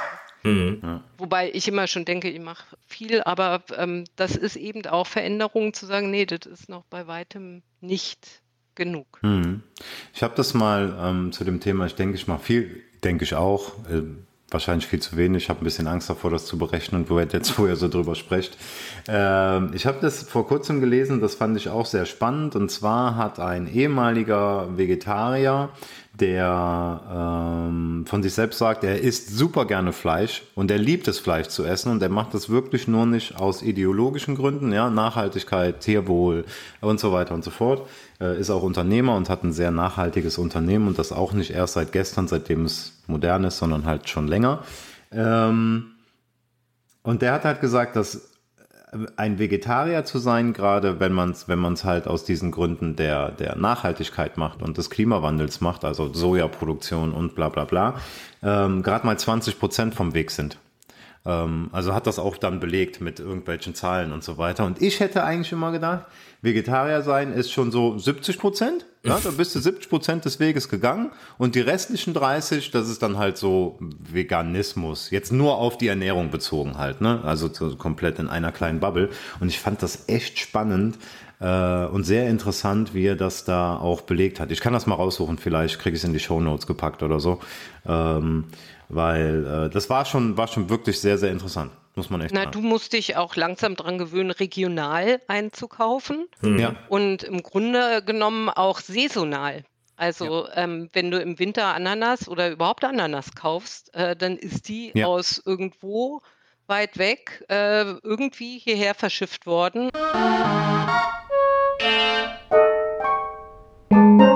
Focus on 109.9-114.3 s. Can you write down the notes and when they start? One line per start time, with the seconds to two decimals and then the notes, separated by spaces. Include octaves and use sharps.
109.94 D#4
110.14 A3 F4 F#4
110.44 D#3 G#3
110.88 F5 A#5 C#6
111.30 C#5
111.81 A3 C4 D5 F5
112.51 A4 D#5 F#5
113.00 G5 C#6
113.91 G#3 B4 A5 D6
114.19 C#4 C5 A#5